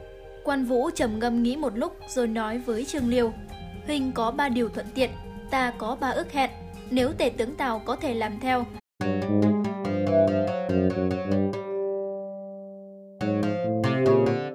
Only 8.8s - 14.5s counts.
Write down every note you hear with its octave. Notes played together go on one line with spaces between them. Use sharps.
G2 F#3
G3
G#2
G#3
G3
G2 F3
E3
F3
F#3
F#2 F3
F#3
F#2
F#3
G2
G3
G3
G#2 F#3
F3
A2
C3
A#2 C#3
D3